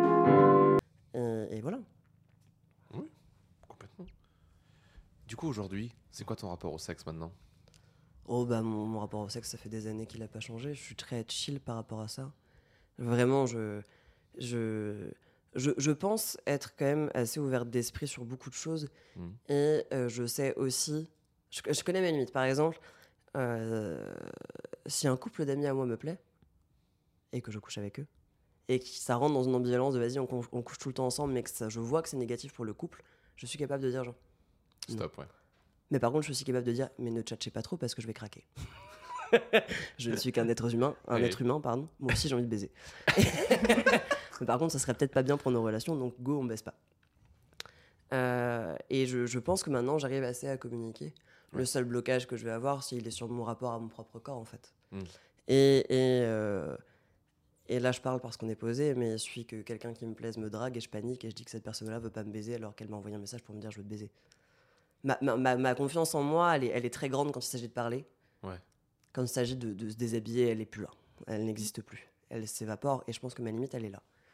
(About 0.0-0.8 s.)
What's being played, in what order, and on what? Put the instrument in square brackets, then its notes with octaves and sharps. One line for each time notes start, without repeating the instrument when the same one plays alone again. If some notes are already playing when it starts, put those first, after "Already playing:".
Already playing: [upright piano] E3 G#3 C#4 [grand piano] F4
[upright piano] D3 G3 B3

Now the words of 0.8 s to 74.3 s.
Et, et voilà. Complètement. Du coup, aujourd'hui, c'est quoi ton rapport au sexe maintenant? Oh bah mon, mon rapport au sexe, ça fait des années qu'il a pas changé. Je suis très chill par rapport à ça. Vraiment, je je, je, je pense être quand même assez ouverte d'esprit sur beaucoup de choses. Mm. Et euh, je sais aussi. Je, je connais mes limites. Par exemple, euh, si un couple d'amis à moi me plaît, et que je couche avec eux, et que ça rentre dans une ambivalence de vas-y, on, cou- on couche tout le temps ensemble, mais que ça, je vois que c'est négatif pour le couple, je suis capable de dire genre. Stop, ouais. Mais par contre, je suis aussi capable de dire mais ne tchatchez pas trop parce que je vais craquer. je ne suis qu'un être humain, un être humain, pardon. Moi aussi, j'ai envie de baiser. mais par contre, ça serait peut-être pas bien pour nos relations, donc go, on baisse pas. Euh, et je, je pense que maintenant, j'arrive assez à communiquer. Le seul blocage que je vais avoir, s'il est sur mon rapport à mon propre corps, en fait. Mm. Et, et, euh, et là, je parle parce qu'on est posé, mais il suffit que quelqu'un qui me plaise me drague et je panique et je dis que cette personne-là veut pas me baiser alors qu'elle m'a envoyé un message pour me dire je veux te baiser. Ma, ma, ma- ma confiance en moi, elle est, elle est très grande quand il s'agit de parler. Ouais. Quand il s'agit de, de se déshabiller, elle est plus là. Elle n'existe plus. Elle s'évapore et je pense que ma limite, elle est là.